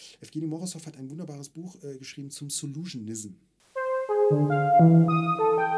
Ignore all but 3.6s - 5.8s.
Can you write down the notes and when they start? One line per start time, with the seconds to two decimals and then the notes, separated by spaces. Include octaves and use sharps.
3.75 C5
4.09 G#4
4.31 D3
4.50 F5
4.79 E3
5.08 D#6
5.39 A4
5.58 G5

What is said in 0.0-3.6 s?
Evgeny Morozov hat ein wunderbares Buch äh, geschrieben zum Solutionism.